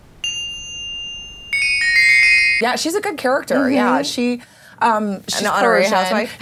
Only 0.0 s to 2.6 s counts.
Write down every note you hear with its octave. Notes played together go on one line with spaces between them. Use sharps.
F7
C#7
D#7
A#6
C7
C#7
D#7
D#7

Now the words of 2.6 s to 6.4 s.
yeah, she's a good character. Yeah, she. Um, she's honorary Persian. housewife?